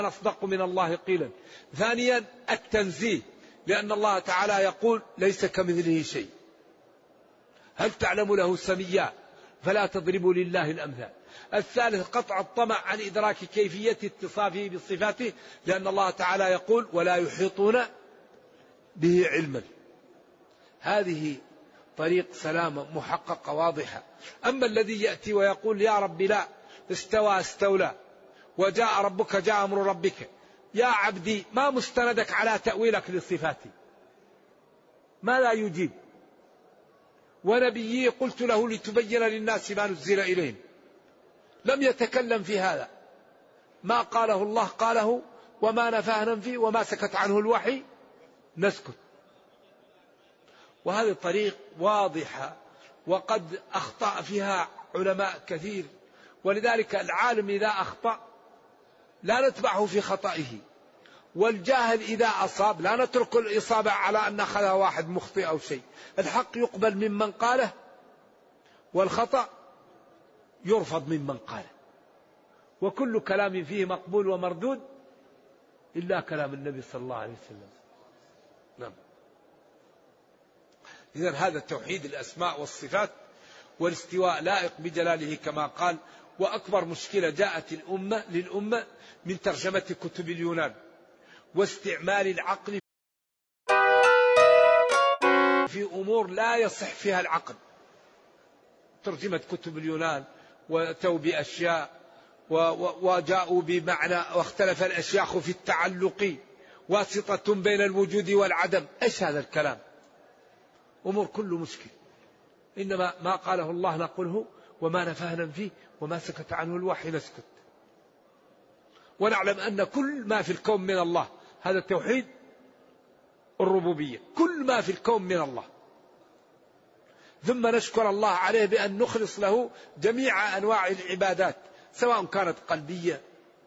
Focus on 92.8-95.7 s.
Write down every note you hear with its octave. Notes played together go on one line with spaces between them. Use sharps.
G4 B4 D#5
A5 E6 F6
D#5 E5
A#4 C#5 F5
C#4 F#4 B4 C5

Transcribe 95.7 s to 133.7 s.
في أمور لا يصح فيها العقل. ترجمة كتب اليونان وأتوا بأشياء وجاءوا بمعنى واختلف الأشياخ في التعلق واسطة بين الوجود والعدم. إيش هذا الكلام؟ أمور كله مشكل. إنما ما قاله الله نقوله وما نفهنا فيه وما سكت عنه الوحي نسكت ونعلم أن كل ما في الكون من الله هذا التوحيد الربوبية. كل ما في الكون من الله. ثم نشكر الله عليه بأن نخلص له جميع أنواع العبادات. سواء كانت قلبية